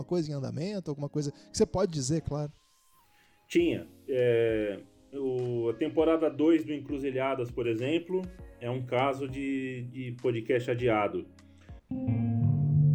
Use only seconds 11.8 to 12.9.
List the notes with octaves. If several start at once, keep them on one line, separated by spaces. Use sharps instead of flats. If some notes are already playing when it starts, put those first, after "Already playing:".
C4
A2 A#3
G2 D3
D3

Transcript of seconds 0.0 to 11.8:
coisa em andamento, alguma coisa que você pode dizer, claro? Tinha. É, o, a temporada 2 do Encruzilhadas, por exemplo, é um caso de, de podcast adiado.